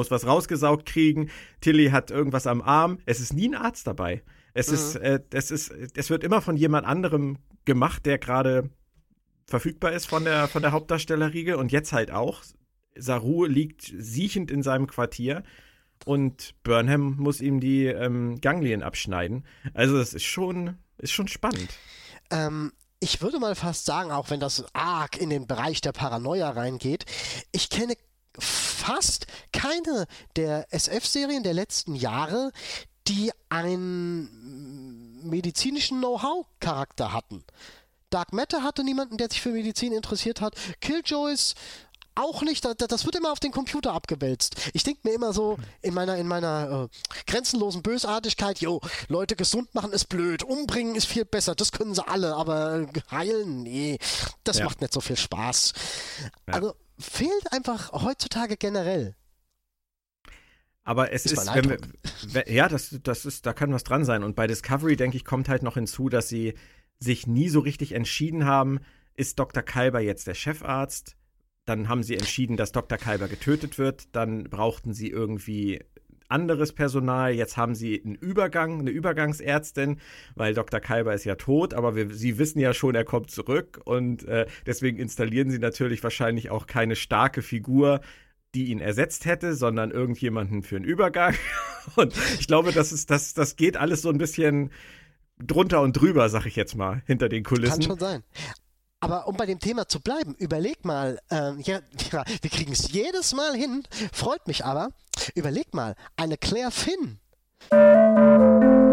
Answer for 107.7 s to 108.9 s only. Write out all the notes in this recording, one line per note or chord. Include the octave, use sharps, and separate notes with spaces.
A3 D5
E5
A3 D5
C5
C4 C5